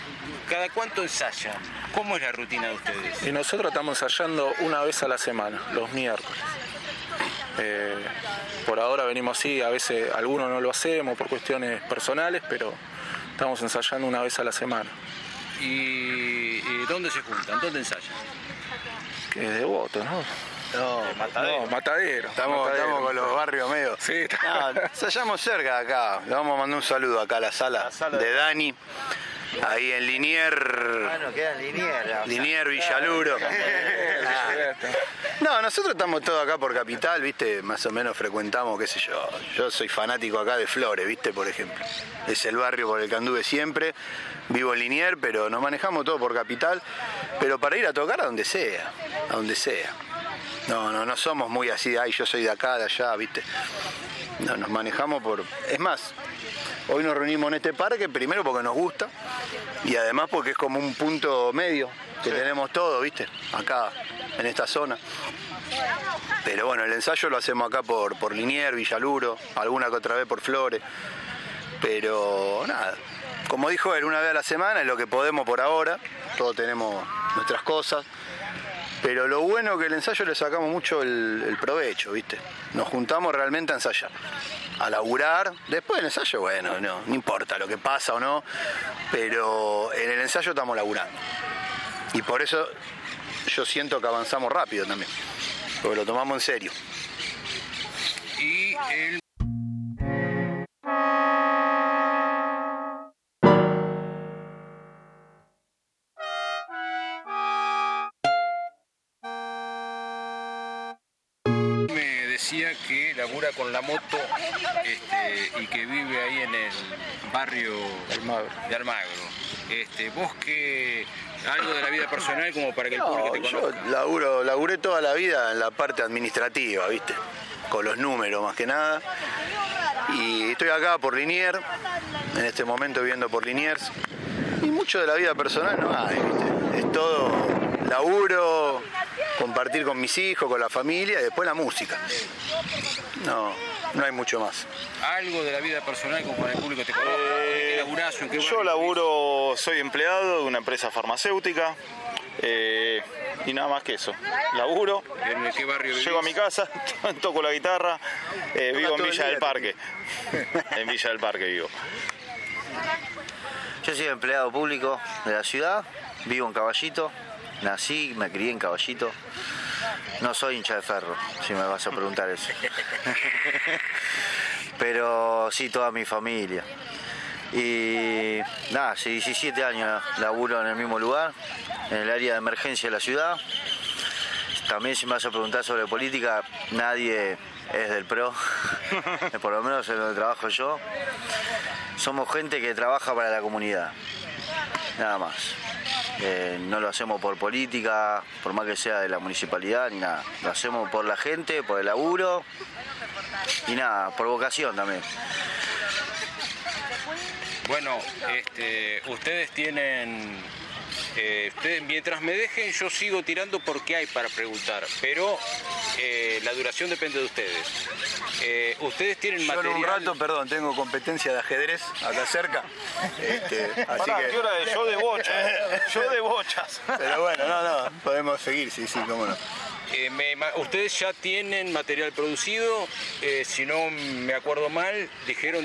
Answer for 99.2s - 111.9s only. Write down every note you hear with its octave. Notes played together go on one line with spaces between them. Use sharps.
A#2
A#2 C#3 F3
C4 C#4 D#5 A5
G#1 F#3 A#3 D5 B5
G4 D#5 F5
E4 F#5
A#3 G4 G#5 D6 D#6
F5
A#3 G5
A#2 G#4 C#6